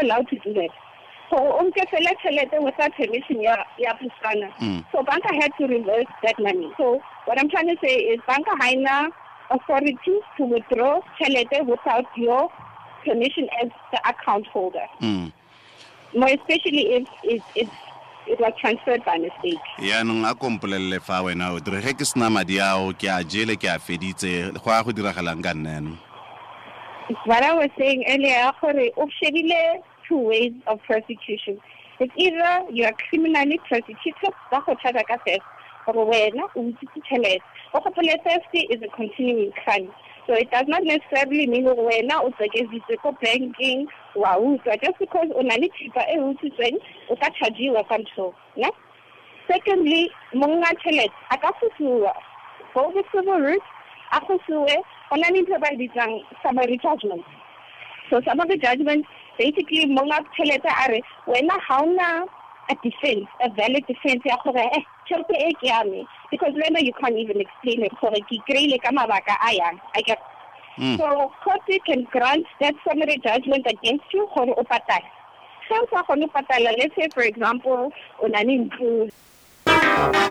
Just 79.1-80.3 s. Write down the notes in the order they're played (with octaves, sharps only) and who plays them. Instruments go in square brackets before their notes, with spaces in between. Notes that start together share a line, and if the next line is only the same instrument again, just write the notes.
[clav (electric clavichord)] G#1 G3 [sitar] D#4 E4
[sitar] G2 [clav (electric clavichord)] C4 D#4 E4
[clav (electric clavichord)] D2 C#3
[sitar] G#2 [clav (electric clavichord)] G3 D#4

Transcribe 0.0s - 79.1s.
allowed to do that so o nke fela tšhelete without permission ya ya Pastana Mm. so banka had to reverse that money so what i'm trying to say is banka ha ina authority to withdraw tšhelete without your permission as the account holder Mm. more especially if it, it, it was transferred by mistake. yaanong a kompolelele fa wena o dire ge ke sena madi ao ke a jele ke a feditse go a go diragalang ka nneno What I was saying earlier, gore two ways of prosecution. It's either you are criminally prosecuted, ba go thata ka theft, gore wena o utswitse is a continuing crime. So it does not necessarily mean gore wena o tsekeditse ko banking wa utswa just because o na le thipa e utswitsweng o ka chargiwa ka ntho ne secondly monga tšhelete a ka go the civil route a go go na le ntho ba e bitsang summary judgment so summary judgment basically monga tšhelete a re wena ga ona a defense a valid defense ya gore eh tšhelete e ke ya me? Because wena you can't even explain it gore ke kry-ile ka mabaka a yang. I get Mm. so court can grant that summary judgment against you gore o patale. Ge o sa kgone go patala let's say for example o na le ntlo